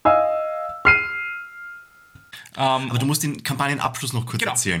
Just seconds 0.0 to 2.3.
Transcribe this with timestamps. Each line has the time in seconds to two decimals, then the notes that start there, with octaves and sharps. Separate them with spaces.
0.05 D#5 F5 G#5 E6
0.85 F6 C7 D#7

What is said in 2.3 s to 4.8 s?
Ähm, Aber du musst den Kampagnenabschluss noch kurz genau, erzählen.